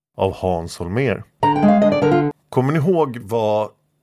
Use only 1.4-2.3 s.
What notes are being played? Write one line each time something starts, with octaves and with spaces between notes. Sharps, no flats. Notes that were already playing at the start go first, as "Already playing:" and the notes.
D3 A#5
G5
G#3
F5
D3 D#5
D5
D3 A#4
F4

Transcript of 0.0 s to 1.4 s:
av Hans Holmér.